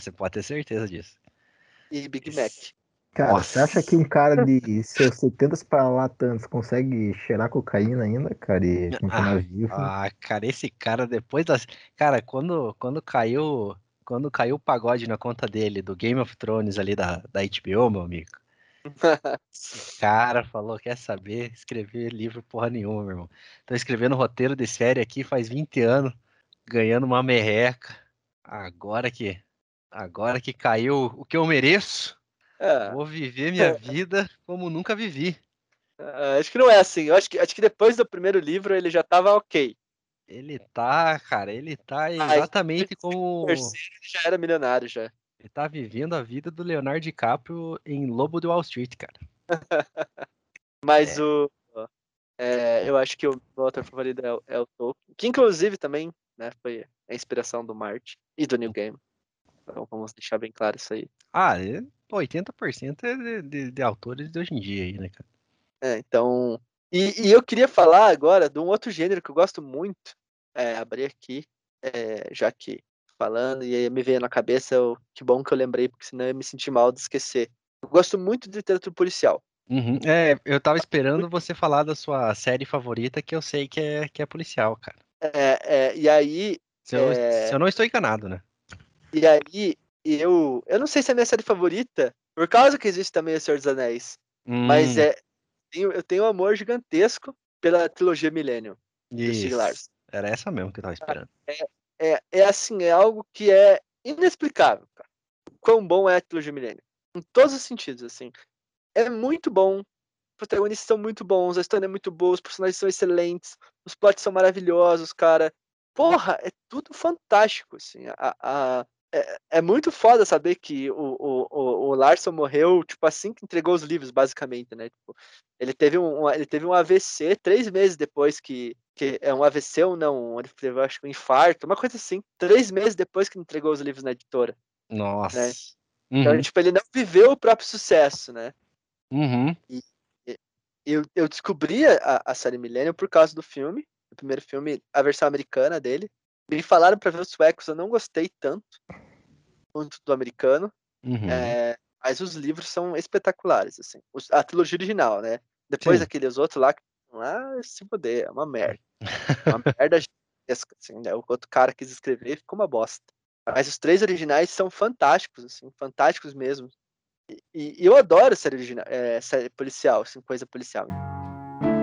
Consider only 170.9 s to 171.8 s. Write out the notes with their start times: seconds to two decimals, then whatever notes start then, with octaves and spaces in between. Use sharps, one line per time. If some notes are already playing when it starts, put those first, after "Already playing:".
Already playing: F#2 C#3
171.61 D3 A3 E4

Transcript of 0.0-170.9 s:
Você pode ter certeza disso. E Big Mac. Cara, Nossa. você acha que um cara de seus 70 para lá tantos consegue cheirar cocaína ainda, cara, e continuar ah, vivo? Ah, cara, esse cara depois das. Cara, quando, quando caiu. Quando caiu o pagode na conta dele do Game of Thrones ali da, da HBO, meu amigo. Esse cara falou, quer saber? Escrever livro porra nenhuma, meu irmão. Tô escrevendo roteiro de série aqui faz 20 anos, ganhando uma merreca. Agora que agora que caiu o que eu mereço, é. vou viver minha vida como nunca vivi. Uh, acho que não é assim. Eu acho que, acho que depois do primeiro livro ele já tava ok. Ele tá, cara, ele tá exatamente Ai, como. Ele já era milionário já. Ele tá vivendo a vida do Leonardo DiCaprio em Lobo de Wall Street, cara. Mas é. o. É, eu acho que o meu autor favorito é, é, o Tolkien, que inclusive também né, foi a inspiração do Marte e do New Game. Então vamos deixar bem claro isso aí. Ah, é, 80% é de, de, de, autores de hoje em dia aí, né, cara? É, então. E, e, eu queria falar agora de um outro gênero que eu gosto muito. É, abrir aqui, é, já que falando, e aí me veio na cabeça, eu, que bom que eu lembrei, porque senão eu ia me sentir mal de esquecer. Eu gosto muito de literatura policial. Uhum. É, eu tava esperando você falar da sua série favorita, que eu sei que é, que é policial, cara. É, é e aí. Se eu, é... se eu não estou enganado, né? E aí, eu. Eu não sei se é a minha série favorita, por causa que existe também O Senhor dos Anéis. Hum. Mas é. Eu tenho um amor gigantesco pela trilogia Millennium. Isso. Era essa mesmo que eu tava esperando. É, é, é assim, é algo que é inexplicável, cara. Quão bom é a trilogia Milênio. Em todos os sentidos, assim. É muito bom. Os protagonistas são muito bons, a história é muito boa, os personagens são excelentes, os plots são maravilhosos, cara. Porra, é tudo fantástico, assim. A, a, é, é, muito foda saber que o, o, o, Larson morreu, tipo, assim que entregou os livros, basicamente, né? Tipo, ele, teve um, ele teve um AVC três meses depois que. que é um AVC ou não? Ele teve, acho que um infarto, uma coisa assim. Três meses depois que entregou os livros na editora. Nossa. Né? Então, uhum. tipo, ele não viveu o próprio sucesso, né? Uhum. E, e eu, eu descobri a, a série Millennium por causa do filme, o primeiro filme, a versão americana dele. Me falaram para ver os suecos, eu não gostei tanto quanto do americano. Uhum. É, mas os livros são espetaculares, assim. A trilogia original, né? Depois Sim. aqueles outros lá, ah, se poder, é uma merda. É uma merda gigantesca, assim, né? O outro cara quis escrever ficou uma bosta. Mas os três originais são fantásticos, assim, fantásticos mesmo. E, e eu adoro série, original, é, série policial, assim, coisa policial.